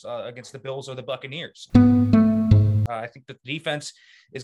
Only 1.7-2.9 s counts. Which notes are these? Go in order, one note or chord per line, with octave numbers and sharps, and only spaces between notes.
G#2 B3
A3
G#2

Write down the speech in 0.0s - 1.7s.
uh, against the Bills or the Buccaneers.